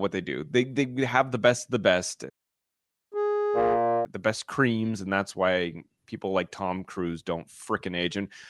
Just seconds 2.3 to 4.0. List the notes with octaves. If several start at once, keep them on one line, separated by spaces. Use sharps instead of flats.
G#4
A#2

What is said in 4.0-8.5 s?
the best creams, and that's why people like Tom Cruise don't frickin' age. And